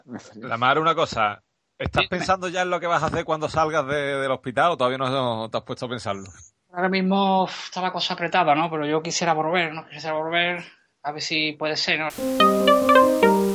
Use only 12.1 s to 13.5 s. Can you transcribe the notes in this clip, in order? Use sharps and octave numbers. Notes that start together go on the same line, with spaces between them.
C4
G3 D#5
C4
D5
C4
D5
C5
D#4
G3 A#4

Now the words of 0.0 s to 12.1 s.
La mar, una cosa. ¿Estás pensando ya en lo que vas a hacer cuando salgas de- del hospital o todavía no te has puesto a pensarlo? Ahora mismo está la cosa apretada, ¿no? Pero yo quisiera volver, ¿no? Quisiera volver a ver si puede ser, ¿no?